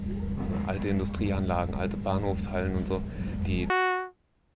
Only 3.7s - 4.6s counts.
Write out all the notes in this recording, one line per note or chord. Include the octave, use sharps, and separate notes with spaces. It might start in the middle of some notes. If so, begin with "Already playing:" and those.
Already playing: F#4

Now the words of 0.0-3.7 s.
Alte Industrieanlagen, alte Bahnhofshallen und so, die